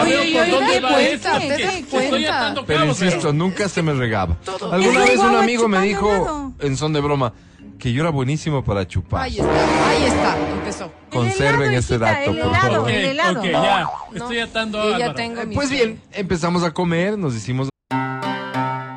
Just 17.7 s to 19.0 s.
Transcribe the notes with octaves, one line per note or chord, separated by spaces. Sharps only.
C3
G3 C4
C3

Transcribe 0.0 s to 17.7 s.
Oye, veo por dónde va esto. te que das Estoy cuenta. atando Pero insisto, nunca se me regaba. Alguna Es vez un amigo me dijo, en son de broma, que yo era buenísimo para chupar. Ahí está, ahí está, empezó. Conserven ese hijita, dato, el por helado. favor. El helado. ok, ya. No, Estoy atando a ya tengo mi Pues bien, empezamos a comer, nos hicimos